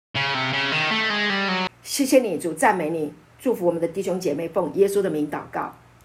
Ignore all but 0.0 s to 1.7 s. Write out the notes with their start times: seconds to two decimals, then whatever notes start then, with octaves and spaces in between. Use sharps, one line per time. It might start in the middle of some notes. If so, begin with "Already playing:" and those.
0.16 C#3
0.35 C3
0.53 C#3
0.72 D#3
0.91 A3
1.10 G#3
1.30 G3
1.48 F#3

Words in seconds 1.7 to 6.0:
谢谢你，主赞美你。祝福我们的弟兄姐妹，奉耶稣的名祷告，